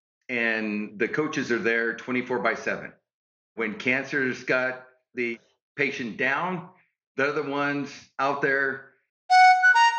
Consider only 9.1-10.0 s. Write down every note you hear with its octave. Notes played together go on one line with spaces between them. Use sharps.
F#5
F#6
A#5